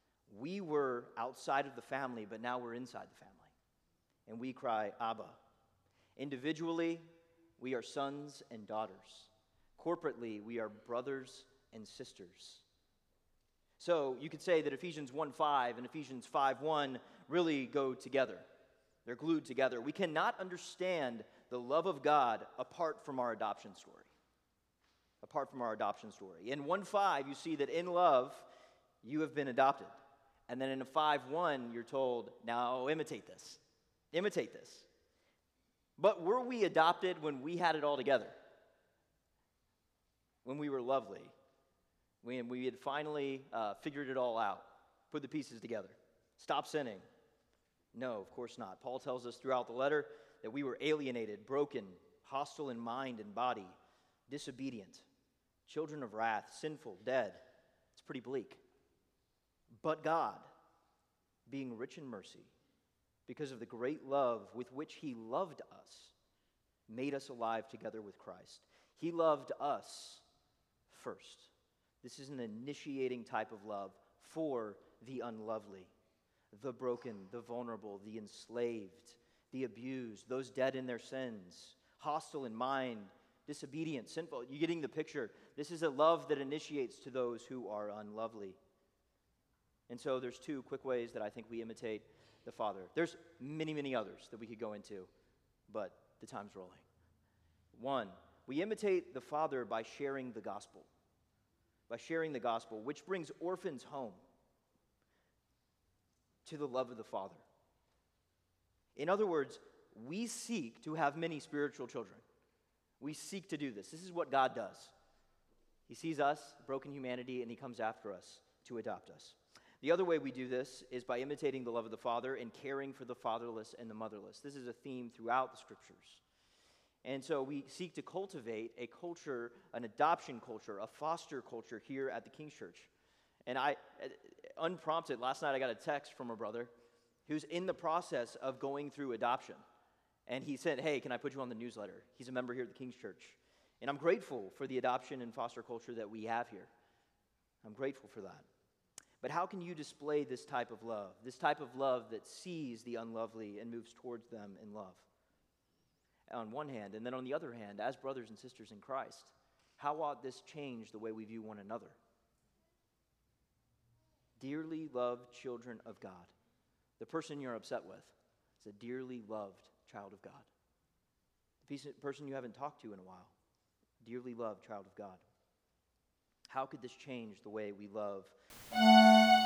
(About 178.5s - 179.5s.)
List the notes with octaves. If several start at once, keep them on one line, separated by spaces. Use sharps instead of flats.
A3 F#5